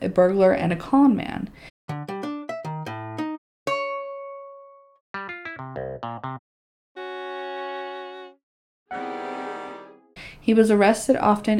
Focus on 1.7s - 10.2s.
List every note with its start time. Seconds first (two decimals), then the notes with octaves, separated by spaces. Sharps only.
1.89 D3
2.08 G3
2.23 D4
2.49 E5
2.64 D#3
2.86 A2
3.18 D#4
3.67 C#5
5.14 G3
5.29 F4
5.45 E4
5.59 C3
5.76 C2
6.03 A#2
6.24 C3
6.97 C#4 F#4
8.91 D#3 G3 B3 C4 E4 G4 G#4 F#5